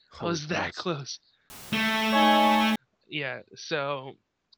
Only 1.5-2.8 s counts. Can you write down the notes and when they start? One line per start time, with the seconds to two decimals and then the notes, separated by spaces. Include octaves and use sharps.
1.73 A3
2.13 D#4 C#5 G#5